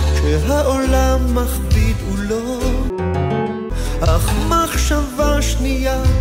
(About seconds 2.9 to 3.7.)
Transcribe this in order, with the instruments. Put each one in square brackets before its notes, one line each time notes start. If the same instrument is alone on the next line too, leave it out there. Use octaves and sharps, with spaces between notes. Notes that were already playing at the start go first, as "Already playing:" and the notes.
Already playing: [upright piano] F#3
[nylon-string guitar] F2
C#3
A3
A3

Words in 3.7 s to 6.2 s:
אך מחשבה שנייה